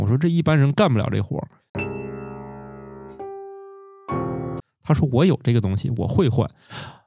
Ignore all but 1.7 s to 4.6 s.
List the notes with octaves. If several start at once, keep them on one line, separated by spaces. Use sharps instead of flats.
C2 G#3 E7
G4
D#1 C2 C4 F4 C#6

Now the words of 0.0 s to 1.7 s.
我说这一般人干不了这活儿。